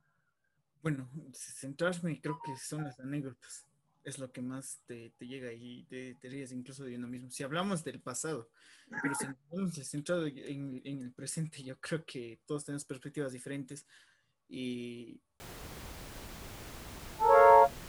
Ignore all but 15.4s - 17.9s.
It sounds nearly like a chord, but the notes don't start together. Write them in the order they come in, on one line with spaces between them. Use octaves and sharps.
A4 A#4 C#5 F5